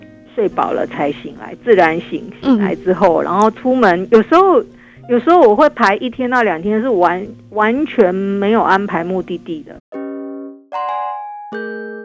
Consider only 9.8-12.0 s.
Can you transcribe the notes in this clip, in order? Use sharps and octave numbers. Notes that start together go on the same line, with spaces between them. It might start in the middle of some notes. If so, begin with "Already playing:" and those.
C#4 G4 B4 D#5
D5 F#5 A#5 C6
G#5
A3 G#4 A#4 G6